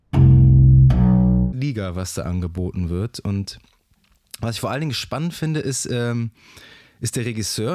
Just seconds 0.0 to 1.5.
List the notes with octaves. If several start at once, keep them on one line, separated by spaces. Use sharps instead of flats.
F1 C2
B1